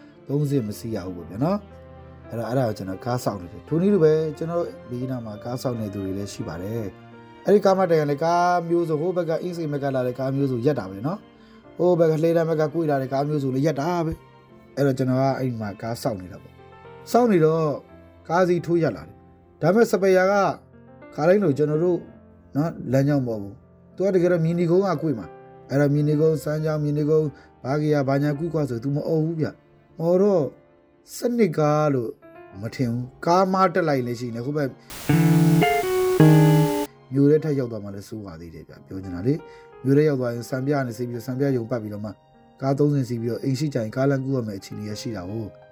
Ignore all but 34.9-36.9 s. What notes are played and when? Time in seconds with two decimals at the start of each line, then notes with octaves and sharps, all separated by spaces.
35.09 D3 E3
35.62 G#4 A4 F5
35.83 F#4
36.20 D#3 D4 G#4